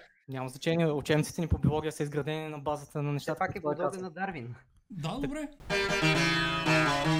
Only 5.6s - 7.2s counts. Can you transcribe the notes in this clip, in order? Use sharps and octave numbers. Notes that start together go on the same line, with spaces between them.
G3 A#3
G3 A#3
D#3 G3
C#3 E3
B2 D#3
C#3
D#3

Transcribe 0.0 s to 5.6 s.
Няма значение. Учебниците ни по биология са изградени на базата на нещата. Пак е подобен на Дарвин. Да, добре.